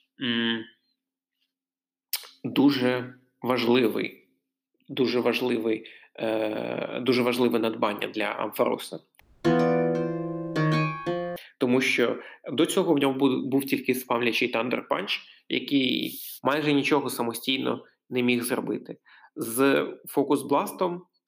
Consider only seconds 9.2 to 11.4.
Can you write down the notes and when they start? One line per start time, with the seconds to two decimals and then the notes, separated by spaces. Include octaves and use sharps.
9.44 E3 B3 F4
9.59 D5
9.95 C5
10.56 D#3 C#5 D6
10.72 G5 G#5 C#6 D6
11.06 F3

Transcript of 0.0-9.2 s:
м, дуже важливий. Дуже важливий Е, дуже важливе надбання для Амфароса,